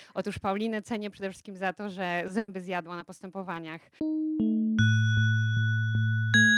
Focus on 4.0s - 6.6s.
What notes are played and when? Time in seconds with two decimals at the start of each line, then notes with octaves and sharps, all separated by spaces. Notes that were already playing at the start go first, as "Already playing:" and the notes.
4.01 D#4
4.40 A3
4.79 A2 F#6
5.17 A2
5.57 A2
5.95 A2
6.34 A3 G#6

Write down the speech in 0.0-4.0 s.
Otóż Paulinę cenię przede wszystkim za to, że zęby zjadła na postępowaniach